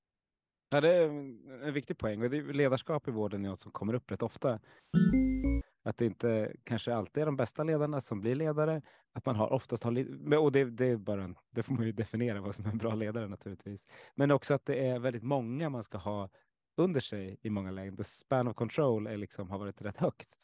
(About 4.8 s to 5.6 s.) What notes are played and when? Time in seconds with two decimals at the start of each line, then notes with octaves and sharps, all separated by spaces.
4.94 E3 F#3 A3
5.09 G1 C4
5.44 A#1 C#4